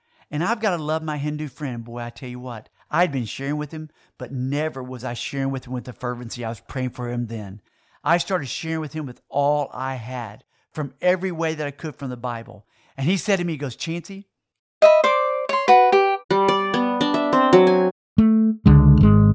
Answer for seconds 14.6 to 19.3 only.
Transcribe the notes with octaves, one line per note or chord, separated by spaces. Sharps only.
D#5 E5 B5
C5 D5 D6
C#5 C6
F#4 B4
G4
G3
D5
B3
D4
E5
C4
F#3
G#5
A3
C#2 D3 G#3
G#1 G#3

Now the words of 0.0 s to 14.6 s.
And I've got to love my Hindu friend. Boy, I tell you what, I'd been sharing with him, but never was I sharing with him with the fervency I was praying for him then. I started sharing with him with all I had from every way that I could from the Bible. And he said to me, he goes, Chancey,